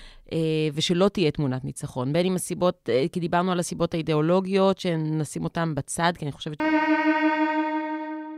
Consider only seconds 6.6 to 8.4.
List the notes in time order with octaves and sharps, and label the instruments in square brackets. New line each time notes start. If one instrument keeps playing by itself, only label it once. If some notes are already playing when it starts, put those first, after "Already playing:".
Already playing: [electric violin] D#4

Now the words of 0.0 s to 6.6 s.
אה, ושלא תהיה תמונת ניצחון. בין אם הסיבות, אה, כי דיברנו על הסיבות האידיאולוגיות, שנשים אותן בצד, כי אני חושבת